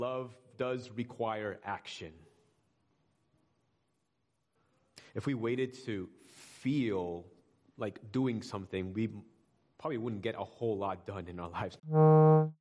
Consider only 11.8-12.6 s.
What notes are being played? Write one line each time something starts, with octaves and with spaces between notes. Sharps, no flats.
D#3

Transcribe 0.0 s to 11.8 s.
love does require action if we waited to feel like doing something, we probably wouldn't get a whole lot done in our lives